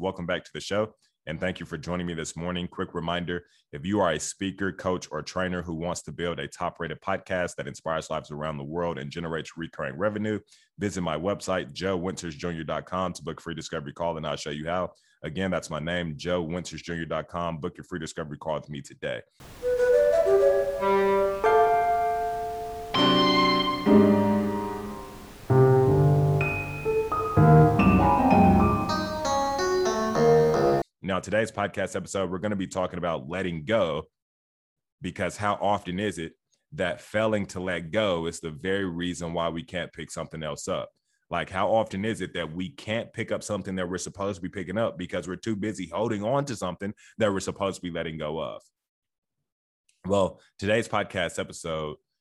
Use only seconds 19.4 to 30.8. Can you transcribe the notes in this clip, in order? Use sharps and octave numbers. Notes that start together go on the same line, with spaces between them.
B4
B4
D5
E5
G4
C#5
G3
A4 F5 D6 G6 C7
C3 F#3 D4 C6
G#2 G3 D4 D#4
C3
G1
D#7
A4
D#6
D#2
C2 F#2 D6 D#7 E7
C#5 F#5 G#5 A#5 B5
B3 C4 D#5 G5
C#2 F#2 D#4 F4 G5 D#7
G#2 D6
D#4
C#4
F#4
A3
D#2
C#2